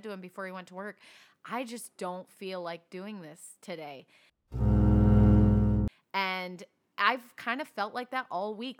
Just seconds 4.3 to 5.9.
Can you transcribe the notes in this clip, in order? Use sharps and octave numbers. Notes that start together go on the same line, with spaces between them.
B1 G#2